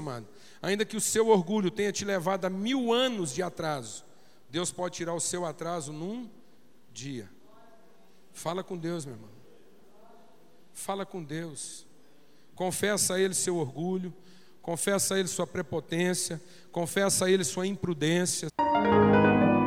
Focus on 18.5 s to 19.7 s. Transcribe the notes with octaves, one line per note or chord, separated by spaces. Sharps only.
D4 A#5
G#3 F5
A#4
G#1 G#4
A#4
D#3
B4
B3 B4
F3 D5